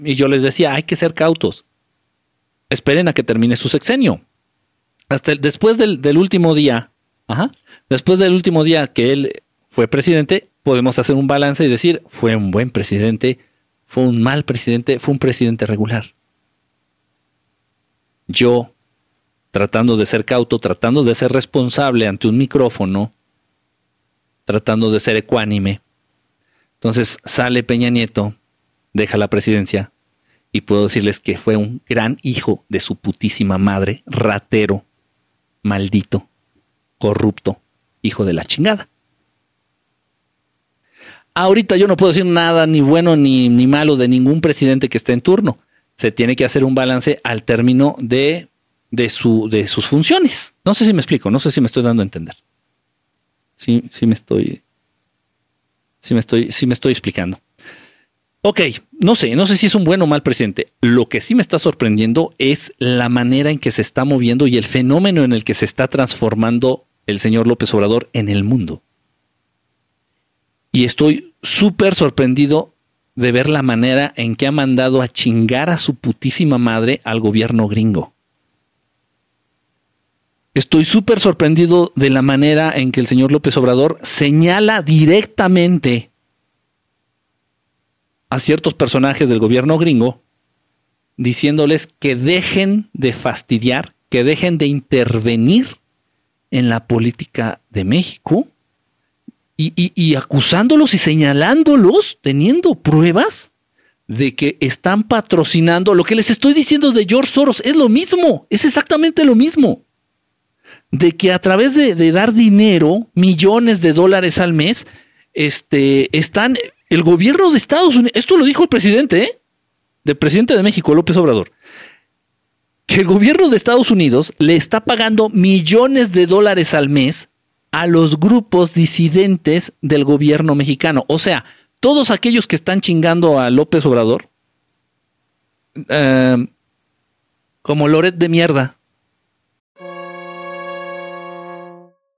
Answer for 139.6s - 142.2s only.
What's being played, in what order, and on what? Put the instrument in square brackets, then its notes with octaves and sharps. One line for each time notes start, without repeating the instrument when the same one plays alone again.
[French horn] F3 [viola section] C#5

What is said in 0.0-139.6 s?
Y yo les decía, hay que ser cautos esperen a que termine su sexenio. Hasta después del, último día, después del último día que él fue presidente, podemos hacer un balance y decir, fue un buen presidente, fue un mal presidente, fue un presidente regular. Yo, tratando de ser cauto, tratando de ser responsable ante un micrófono, tratando de ser ecuánime. Entonces sale Peña Nieto, deja la presidencia, y puedo decirles que fue un gran hijo de su putísima madre, ratero, maldito, corrupto, hijo de la chingada. Ahorita yo no puedo decir nada ni bueno ni, ni malo de ningún presidente que esté en turno. Se tiene que hacer un balance al término de, de, su, de sus funciones. No sé si me explico, no sé si me estoy dando a entender. Sí, me estoy, sí me estoy, sí me estoy explicando. Ok, no sé, no sé si es un buen o mal presidente. Lo que sí me está sorprendiendo es la manera en que se está moviendo y el fenómeno en el que se está transformando el señor López Obrador en el mundo. Y estoy súper sorprendido de ver la manera en que ha mandado a chingar a su putísima madre al gobierno gringo. Estoy súper sorprendido de la manera en que el señor López Obrador señala directamente a ciertos personajes del gobierno gringo diciéndoles que dejen de fastidiar, que dejen de intervenir en la política de México y, acusándolos y señalándolos, teniendo pruebas de que están patrocinando lo que les estoy diciendo de George Soros. Es lo mismo, es exactamente lo mismo. De que a través de, dar dinero, millones de dólares al mes, este, están el gobierno de Estados Unidos, esto lo dijo el presidente, ¿eh? del presidente de México, López Obrador, que el gobierno de Estados Unidos le está pagando millones de dólares al mes a los grupos disidentes del gobierno mexicano. O sea, todos aquellos que están chingando a López Obrador, eh, como Loret de mierda,